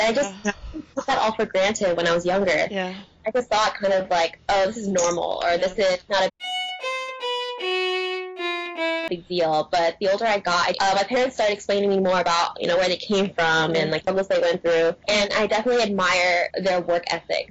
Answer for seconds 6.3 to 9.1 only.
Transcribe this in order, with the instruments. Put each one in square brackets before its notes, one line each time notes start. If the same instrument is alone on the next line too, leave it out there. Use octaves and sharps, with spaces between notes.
[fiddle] F#5
C5
B4
F#4
F4
E4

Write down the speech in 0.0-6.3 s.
And I just took that all for granted when I was younger. Yeah. I just thought kind of like, oh, this is normal or this is not a